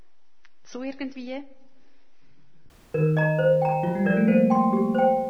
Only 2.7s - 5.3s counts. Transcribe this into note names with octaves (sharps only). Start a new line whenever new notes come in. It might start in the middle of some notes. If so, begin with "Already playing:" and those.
D#3 A#4
D#5 A#5
C5
G5 A#5
F3 F4
G3
F3 A#4 D5
A3
A#3 C5
G5 C6
G4
C5 G5